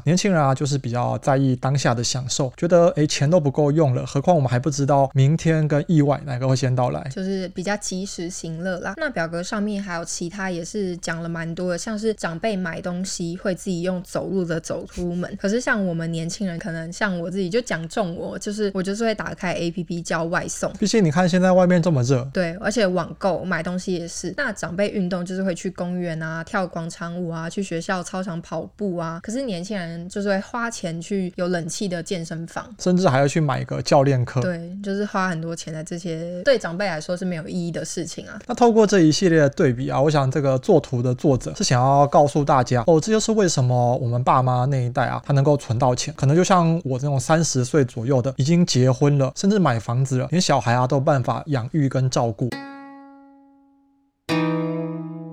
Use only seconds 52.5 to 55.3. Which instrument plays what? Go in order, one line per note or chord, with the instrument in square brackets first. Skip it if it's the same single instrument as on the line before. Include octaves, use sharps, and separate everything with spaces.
[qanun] C#4
[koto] E3 [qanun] D#4 D#5 G5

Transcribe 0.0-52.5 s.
年轻人啊，就是比较在意当下的享受，觉得诶，钱都不够用了，何况我们还不知道明天跟意外哪个会先到来，就是比较及时行乐啦。那表格上面还有其他也是讲了蛮多的，像是长辈买东西会自己用走路的走出门，可是像我们年轻人可能。像我自己就讲中我，就是我就是会打开 APP 叫外送。毕竟你看现在外面这么热，对，而且网购买东西也是。那长辈运动就是会去公园啊，跳广场舞啊，去学校操场跑步啊。可是年轻人就是会花钱去有冷气的健身房，甚至还要去买一个教练课。对，就是花很多钱在这些对长辈来说是没有意义的事情啊。那透过这一系列的对比啊，我想这个作图的作者是想要告诉大家哦，这就是为什么我们爸妈那一代啊，他能够存到钱，可能就像。我这种三十岁左右的，已经结婚了，甚至买房子了，连小孩啊都有办法养育跟照顾。